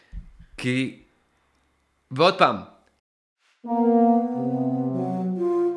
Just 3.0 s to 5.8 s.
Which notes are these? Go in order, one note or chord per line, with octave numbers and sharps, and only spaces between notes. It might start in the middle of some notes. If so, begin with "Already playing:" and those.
A#3 B3
C3
F#3
F4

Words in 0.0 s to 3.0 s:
כי... ועוד פעם,